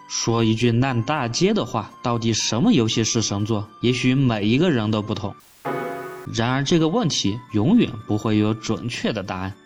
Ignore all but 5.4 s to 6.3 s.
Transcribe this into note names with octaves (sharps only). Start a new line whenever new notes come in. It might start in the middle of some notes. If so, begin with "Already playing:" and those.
C#3 E3 B3 F#4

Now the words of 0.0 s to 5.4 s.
说一句烂大街的话，到底什么游戏是神作？也许每一个人都不同。